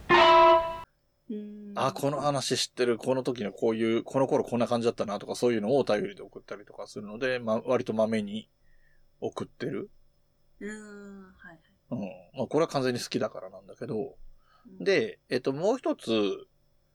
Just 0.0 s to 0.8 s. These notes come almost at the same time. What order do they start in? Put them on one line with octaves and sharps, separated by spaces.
F4 A#5 E5 B5